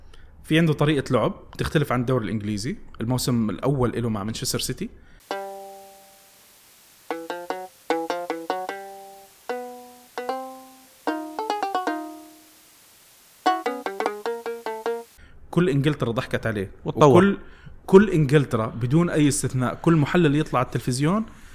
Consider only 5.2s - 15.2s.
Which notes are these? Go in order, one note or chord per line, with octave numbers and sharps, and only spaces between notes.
G3
E3
F3
F#3
E3
F3
E3
F#3
G3
B3
B3
C4
D#4 F4
A4
G#4
G4
F#4
D#4 F4
E4 F#4
B3 C#4
G3
A3
G#3
A#3
A#3
A3
A#3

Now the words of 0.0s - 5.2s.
في عنده طريقة لعب تختلف عن الدوري الإنجليزي. الموسم الأول له مع مانشستر سيتي